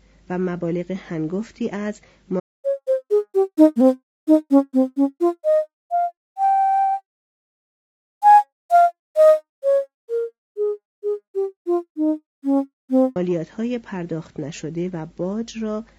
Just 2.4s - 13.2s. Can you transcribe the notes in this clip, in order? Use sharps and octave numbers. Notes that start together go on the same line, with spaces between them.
C#5
C5
G#4
G4
D#4
A#3
C4
D#4
C#4
C4
C#4
F4
D#5
F5
G5
G#5
F5
D#5
C#5
A#4
G#4
G#4
G4
F4
D#4
C#4
C4